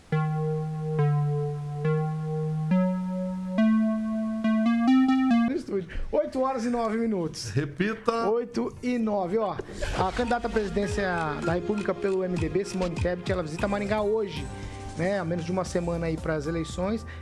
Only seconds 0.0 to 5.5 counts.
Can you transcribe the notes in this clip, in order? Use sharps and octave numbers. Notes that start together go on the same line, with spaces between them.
D#3
D3
D#3
F#3
A3
A3
A#3
C4
C4
A#3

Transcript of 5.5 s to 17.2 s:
no estúdio. 8 horas e 9 minutos. Repita. 8 e 9, ó. A candidata à presidência da República pelo MDB, Simone Tebet, ela visita Maringá hoje. Né, a menos de uma semana aí para as eleições.